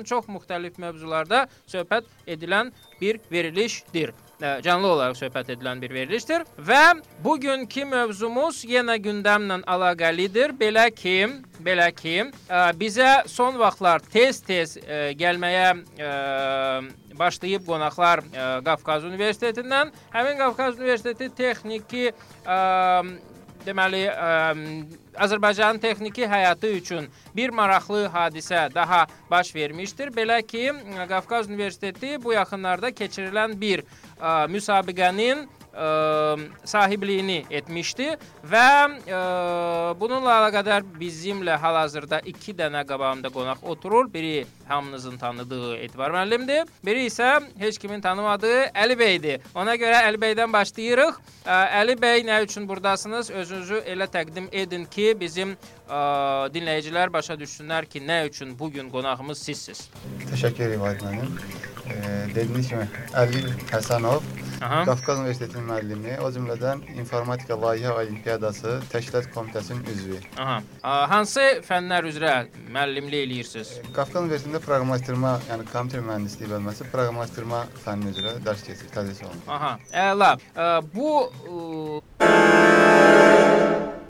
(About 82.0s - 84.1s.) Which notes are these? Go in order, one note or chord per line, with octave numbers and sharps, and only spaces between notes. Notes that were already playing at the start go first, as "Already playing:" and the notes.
E3 F3 G#3 A3 D4 E4